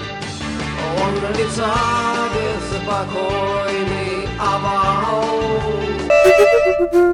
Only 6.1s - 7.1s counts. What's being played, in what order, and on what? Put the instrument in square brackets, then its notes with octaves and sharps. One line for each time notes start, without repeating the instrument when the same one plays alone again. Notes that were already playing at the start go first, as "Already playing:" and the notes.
Already playing: [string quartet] D5 E5
[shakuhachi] F#4
G#4
A#4
F#4
F4
F4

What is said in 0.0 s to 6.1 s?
Он лица беспокойный овал.